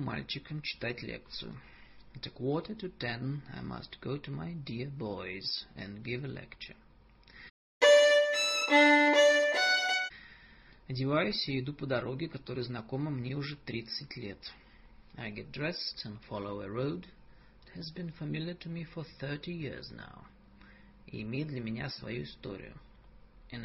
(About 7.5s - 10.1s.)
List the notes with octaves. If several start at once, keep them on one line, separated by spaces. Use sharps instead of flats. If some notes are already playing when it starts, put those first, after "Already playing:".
D5
E6
D4
D5
F#5